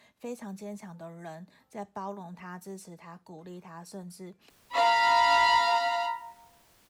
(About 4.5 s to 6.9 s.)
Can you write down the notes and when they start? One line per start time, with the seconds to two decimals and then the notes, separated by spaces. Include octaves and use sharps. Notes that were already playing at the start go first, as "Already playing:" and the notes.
4.72 F5 A#5 B5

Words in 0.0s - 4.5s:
非常坚强的人，在包容他、支持他、鼓励他，甚至